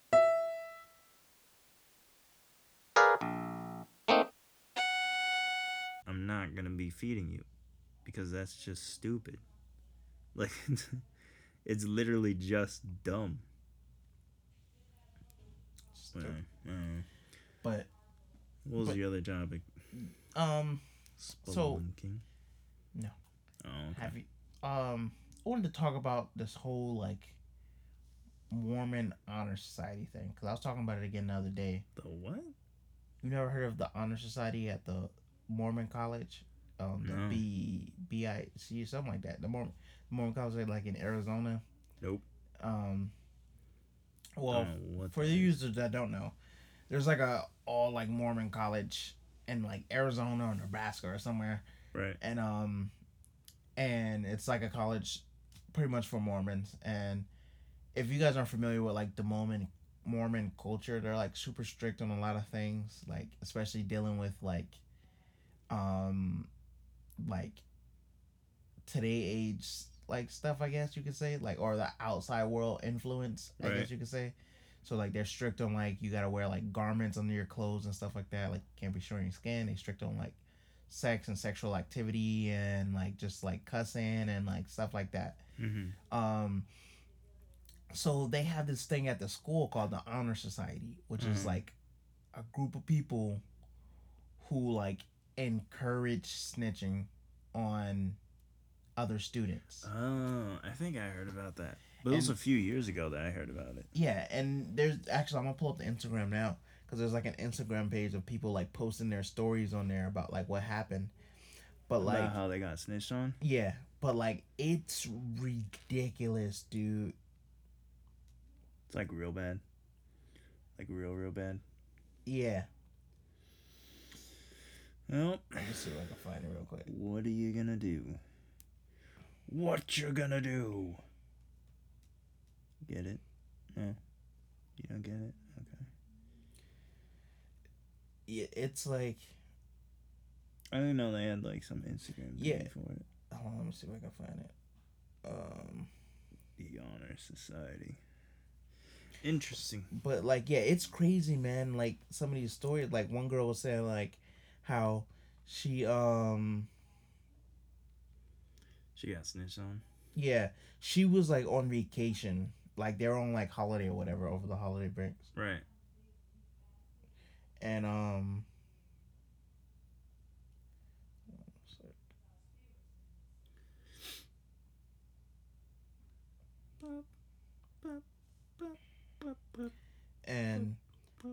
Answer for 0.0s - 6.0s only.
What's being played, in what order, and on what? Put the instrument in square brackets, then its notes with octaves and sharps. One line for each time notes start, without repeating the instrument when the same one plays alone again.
[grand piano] E5
[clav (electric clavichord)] G#4 A#4 B4 D5 F5
A#1
A3 A#3 C4 D#4
[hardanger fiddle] F#5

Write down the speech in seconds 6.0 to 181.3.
I'm not gonna be feeding you, because that's just stupid. Like it's literally just dumb. But what was But- the other topic? um, Spelunking? No. Oh, okay. have you um I wanted to talk about this whole like Mormon honor society thing because I was talking about it again the other day. the what? You never heard of the honor society at the Mormon college? Um, the No. B B I C something like that. The Mormon Mormon college like in Arizona. Nope. Um. Well, what for the users that don't know, there's like a all like Mormon college in like Arizona or Nebraska or somewhere, right. and um, and it's like a college, pretty much for Mormons. And if you guys aren't familiar with like the Mormon Mormon culture, they're like super strict on a lot of things, like especially dealing with like, um, like today age like stuff I guess you could say like or the outside world influence I Right. guess you could say. So like they're strict on like you gotta wear like garments under your clothes and stuff like that. Like can't be showing your skin. They strict on like sex and sexual activity and like just like cussing and like stuff like that. hmm Um so they have this thing at the school called the honor society, which is Mhm. like a group of people who like encourage snitching on other students. Oh, I think I heard about that. But it was a few years ago that I heard about it. Yeah, and there's actually I'm gonna pull up the Instagram now because there's like an Instagram page of people like posting their stories on there about like what happened. But like how they got snitched on. yeah, but like it's ridiculous, dude. It's like real bad. Like real, real bad. Yeah, Well, let me see if I can find it real quick. what are you gonna do? What you gonna do? Get it? No. You don't get it? Okay. Yeah, it's like I didn't know they had like some Instagram Yeah. yeah. for it. hold on, let me see if I can find it. Um, The Honor Society. Interesting. but like, yeah, it's crazy, man. Like some of these stories, like one girl was saying, like how she, um, She got snitched on. yeah, she was like on vacation, like they're on like holiday or whatever over the holiday breaks, Right. And um. And